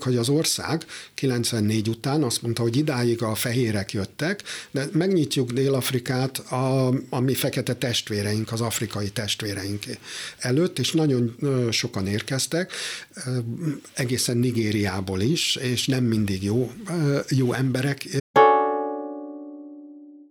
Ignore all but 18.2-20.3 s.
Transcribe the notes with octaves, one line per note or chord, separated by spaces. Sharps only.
C#4 D4 F#4 A4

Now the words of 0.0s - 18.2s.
hogy az ország 94 után azt mondta, hogy idáig a fehérek jöttek, de megnyitjuk Dél-Afrikát a, a mi fekete testvéreink, az afrikai testvéreink előtt, és nagyon sokan érkeztek, egészen Nigériából is, és nem mindig jó, jó emberek